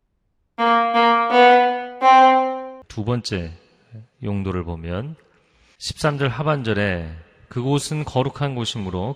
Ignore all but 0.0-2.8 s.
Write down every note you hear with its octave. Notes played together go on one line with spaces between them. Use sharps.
A#3
A#3
B3
C4